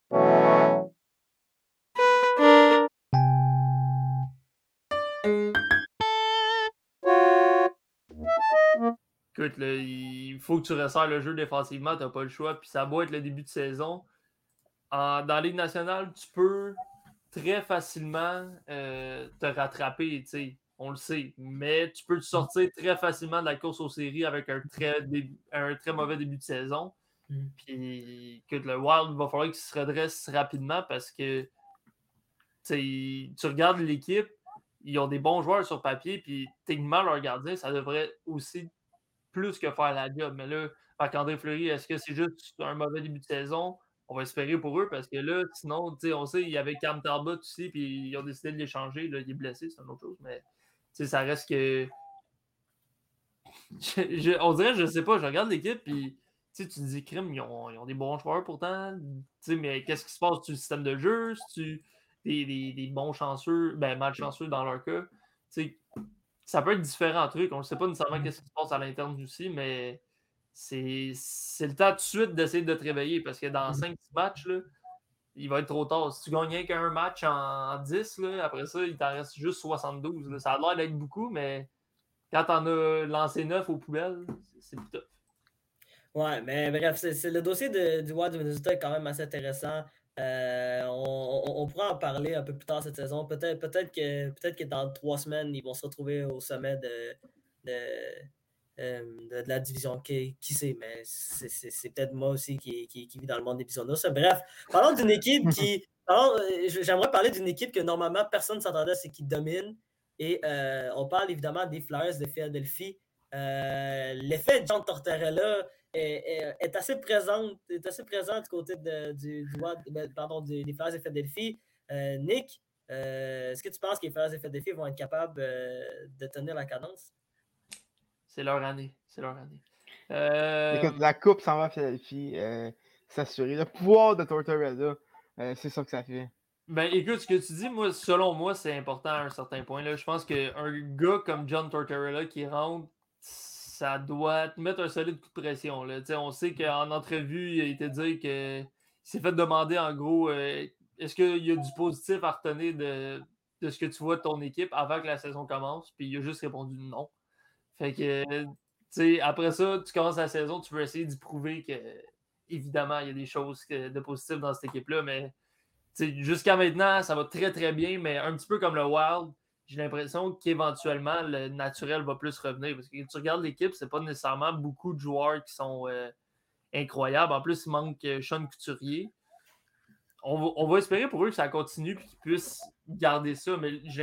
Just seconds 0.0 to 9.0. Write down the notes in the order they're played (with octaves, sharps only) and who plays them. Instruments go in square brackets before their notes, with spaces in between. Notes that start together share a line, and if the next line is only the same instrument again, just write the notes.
[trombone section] B2 E3 F#3 A3 C#4
[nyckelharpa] B4
D4 A#4
[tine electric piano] C3 G5 G#5
[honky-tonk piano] D5
G#3
G6
G#6
[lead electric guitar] A4
[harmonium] F4 F#4 C#5
D#2
E5
A5
D#5
A#3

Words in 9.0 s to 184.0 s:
écoute, là, il faut que tu resserres le jeu défensivement, tu n'as pas le choix. Puis ça doit être le début de saison. dans la Ligue nationale, tu peux très facilement euh, te rattraper. tu sais on le sait. Mais tu peux te sortir très facilement de la course aux séries avec un très, un très mauvais début de saison. Mm. Puis que le Wild va falloir qu'il se redresse rapidement parce que tu regardes l'équipe, ils ont des bons joueurs sur papier, puis techniquement, leur gardien, ça devrait aussi plus que faire la job. Mais là, Marc-André Fleury, est-ce que c'est juste un mauvais début de saison? On va espérer pour eux parce que là, sinon, on sait, il y avait Cam Talbot aussi, puis ils ont décidé de l'échanger. Il est blessé, c'est une autre chose. Mais ça reste que. on dirait, je sais pas, je regarde l'équipe, puis tu te dis, crime, ils ont, ils ont, des bons joueurs pourtant. Mais qu'est-ce qui se passe? Sur le système de jeu? tu des, des, des, bons chanceux, ben mal chanceux dans leur cas? Ça peut être différents trucs. On ne sait pas nécessairement mm. qu'est-ce qui se passe à l'interne aussi, mais c'est le temps tout de suite d'essayer de te réveiller parce que dans 5-6 mm. matchs, là, il va être trop tard. Si tu gagnes qu'un match en 10, là, après ça, il t'en reste juste 72. Ça a l'air d'être beaucoup, mais quand t'en as lancé 9 aux poubelles, c'est plus tough. Ouais, mais bref, c'est, le dossier de, du Wild Minnesota est quand même assez intéressant. Euh, on, on, pourra en parler un peu plus tard cette saison. Peut-être, peut-être, que, dans trois semaines, ils vont se retrouver au sommet de, de euh, de, de la division. Qui, qui sait, mais c'est- peut-être moi aussi qui, qui, qui vis dans le monde des bisounours. Bref, parlons d'une équipe qui. euh, J'aimerais parler d'une équipe que normalement personne ne s'attendait à ce qui domine. Et euh, on parle évidemment des Flyers de Philadelphie. Euh, L'effet de John Tortorella est, assez présent, est assez présent du côté de- du, ben, pardon, du- des Flyers de Philadelphie. Euh, Nick, euh, est-ce que tu penses que les Flyers de Philadelphie vont être capables euh, de tenir la cadence? C'est leur année. C'est leur année. Euh, Écoute, la coupe s'en va à Philadelphie, euh, s'assurer. Le pouvoir de Tortorella, euh, c'est ça que ça fait. Ben écoute, ce que tu dis, moi, selon moi, c'est important à un certain point. Là. Je pense qu'un gars comme John Tortorella qui rentre, ça doit te mettre un solide coup de pression. Là. On sait qu'en entrevue, il a été dit que il s'est fait demander en gros euh, est-ce qu'il y a du positif à retenir de, de ce que tu vois de ton équipe avant que la saison commence, puis il a juste répondu non. Fait que sais, après ça, tu commences la saison, tu veux essayer d'y prouver que évidemment, il y a des choses de positives dans cette équipe-là, mais Jusqu'à maintenant, ça va très très bien, mais un petit peu comme le Wild, j'ai l'impression qu'éventuellement le naturel va plus revenir. Parce que quand tu regardes l'équipe, c'est pas nécessairement beaucoup de joueurs qui sont euh, incroyables. En plus, il manque euh, Sean Couturier. On va, espérer pour eux que ça continue et qu'ils puissent garder ça, mais j'ai